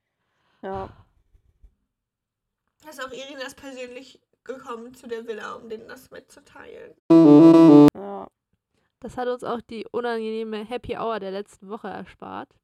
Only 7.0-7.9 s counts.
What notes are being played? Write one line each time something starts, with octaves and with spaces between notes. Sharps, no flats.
E3
D3
E3
E3
D3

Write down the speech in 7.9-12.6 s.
ja, Das hat uns auch die unangenehme Happy Hour der letzten Woche erspart.